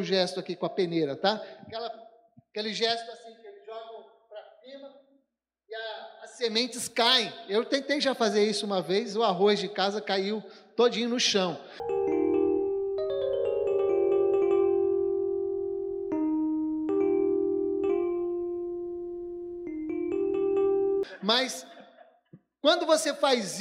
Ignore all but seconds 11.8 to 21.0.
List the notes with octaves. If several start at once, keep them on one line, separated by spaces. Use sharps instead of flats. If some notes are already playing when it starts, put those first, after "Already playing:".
Already playing: A#4 G5 G#5
G4
D#4
F4
G4
D#5
C#5
C5
A#4
G#4
G4
G4
F4
G4
G4
F4
G4
D#4
G4
F4
G4
F4
D#4
F4
G4
G4
G4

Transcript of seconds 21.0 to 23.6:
Mas quando você faz